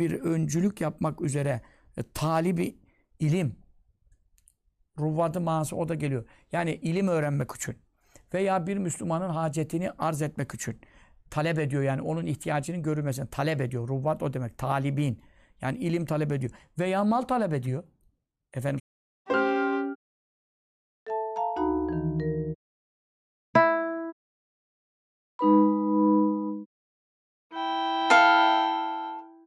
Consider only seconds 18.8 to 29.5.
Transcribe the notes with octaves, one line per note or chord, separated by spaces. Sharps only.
C#4 G4 C5 F6
A4 E5 A5
F5 A5 A#5
D2 D#4 F#4 A#5 B5
D#3 E3
A#4
E4
G#3 D#4 B4 B5
E4 G5
A4 E5 F5